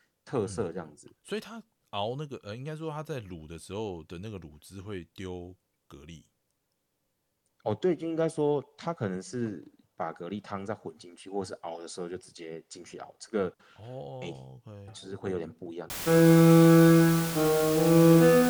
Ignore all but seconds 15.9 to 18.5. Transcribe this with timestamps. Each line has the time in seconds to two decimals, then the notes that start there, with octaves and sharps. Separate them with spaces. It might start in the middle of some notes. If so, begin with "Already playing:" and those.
16.07 E3
17.35 D#3
17.77 E3
18.20 B3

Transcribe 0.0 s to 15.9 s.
特色这样子。所以他熬那个呃，应该说他在卤的时候的那个卤汁会丢蛤蜊。哦，对，就应该说他可能是把蛤蜊汤再混进去，或是熬的时候就直接进去熬，这个哦就是会有点不一样。